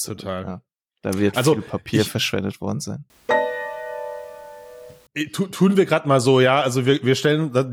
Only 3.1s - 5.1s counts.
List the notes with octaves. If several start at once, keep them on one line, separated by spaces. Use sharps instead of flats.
B4 D5 D#5 A5 A#6